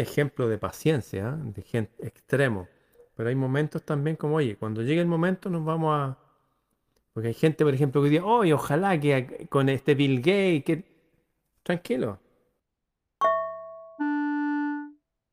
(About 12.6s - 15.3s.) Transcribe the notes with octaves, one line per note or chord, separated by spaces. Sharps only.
E5 C#6
D4